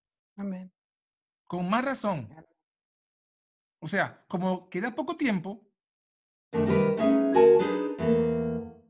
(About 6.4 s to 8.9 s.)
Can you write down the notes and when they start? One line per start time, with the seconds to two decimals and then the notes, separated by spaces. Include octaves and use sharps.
6.53 F#2 D#3 A3 D4
6.66 C3 D#3 G3 A#4 B4
6.97 A3 B3 C#4 D#4 G#4 E5
7.34 D2 F#4 A#4 G#5 A5
7.59 D4 D#4 G#4 B4 C5
7.98 E2 A3 A#3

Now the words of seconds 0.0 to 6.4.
Amén. Con más razón. O sea, como queda poco tiempo,